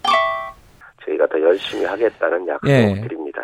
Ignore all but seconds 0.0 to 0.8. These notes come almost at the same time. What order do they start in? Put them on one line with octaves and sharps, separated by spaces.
G5 D6 C#6 E5